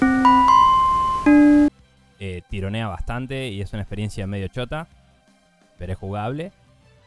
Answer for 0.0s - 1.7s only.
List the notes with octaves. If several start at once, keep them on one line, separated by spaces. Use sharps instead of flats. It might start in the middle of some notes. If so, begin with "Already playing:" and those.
C4
B5
C6
D4